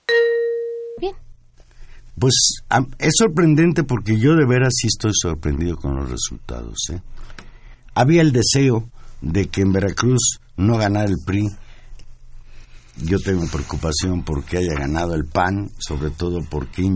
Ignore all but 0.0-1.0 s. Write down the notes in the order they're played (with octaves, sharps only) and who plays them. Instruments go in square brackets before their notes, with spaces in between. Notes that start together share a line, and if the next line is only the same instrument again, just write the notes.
[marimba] A#4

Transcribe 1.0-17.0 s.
bien pues es sorprendente porque yo de veras sí estoy sorprendido con los resultados. ¿eh? Había el deseo de que en Veracruz no ganara el PRI. Yo tengo preocupación porque haya ganado el PAN, sobre todo por quién